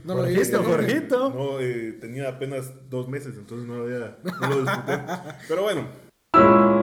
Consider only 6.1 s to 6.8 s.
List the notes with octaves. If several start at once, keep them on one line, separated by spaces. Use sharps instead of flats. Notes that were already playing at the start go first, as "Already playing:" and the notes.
A#2 G#3 C#4 E4 E6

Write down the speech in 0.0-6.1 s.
No lo viste. Jorgito. No, eh, tenía apenas dos meses, entonces no había, no lo disfruté. Pero bueno,